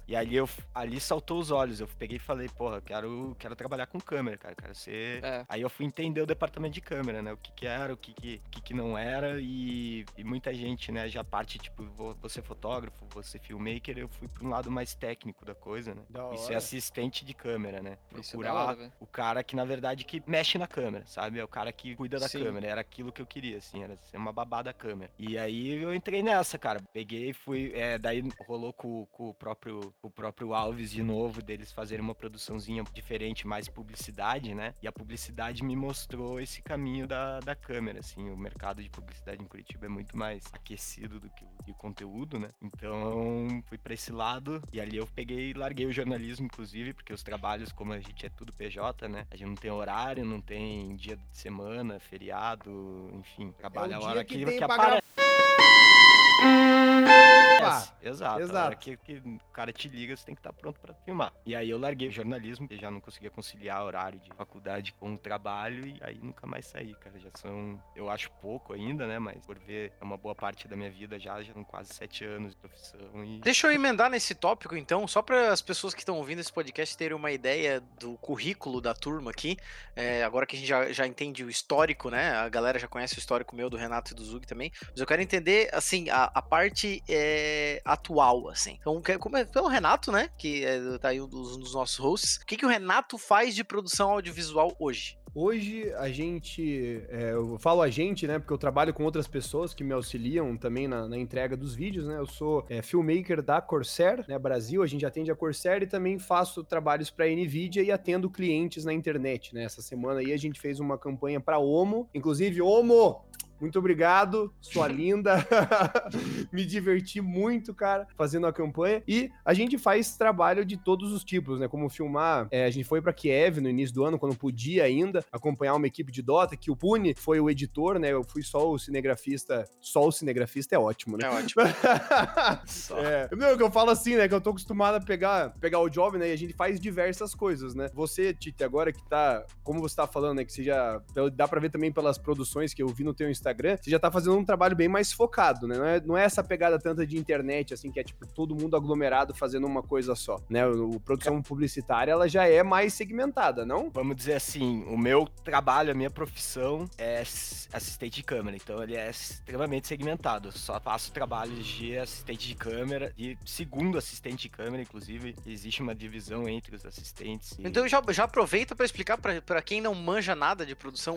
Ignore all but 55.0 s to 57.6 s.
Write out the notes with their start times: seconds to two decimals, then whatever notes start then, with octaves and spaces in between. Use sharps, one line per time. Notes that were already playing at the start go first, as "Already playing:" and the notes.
55.18 C#5
55.59 B5 C6
56.41 C4
57.06 C5 A5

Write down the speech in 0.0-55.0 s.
E ali eu ali saltou os olhos. Eu peguei e falei, porra, quero, quero trabalhar com câmera, cara. Quero ser. É. Aí eu fui entender o departamento de câmera, né? O que, que era, o que, que, que, que não era. E, e muita gente, né, já parte, tipo, vou ser fotógrafo, vou ser filmmaker. Eu fui pra um lado mais técnico da coisa, né? Da E ser hora. assistente de câmera, né? Isso é Procurar hora, o cara que, na verdade, que mexe na câmera, sabe? É o cara que cuida da Sim. câmera. Era aquilo que eu queria, assim, era ser uma babá da câmera. E aí eu entrei nessa, cara. Peguei, fui. é, daí rolou com, com o próprio, com o próprio Alves de novo, deles fazerem uma produçãozinha diferente, mais publicidade, né? E a publicidade me mostrou esse caminho da, da câmera, assim. O mercado de publicidade em Curitiba é muito mais aquecido do que o de conteúdo, né? Então fui pra esse lado e ali eu peguei e larguei o jornalismo, inclusive, porque os trabalhos, como a gente é tudo PJ, né? A gente não tem horário, não tem dia de semana, feriado, enfim. Trabalha É a hora que que, tem que aparece.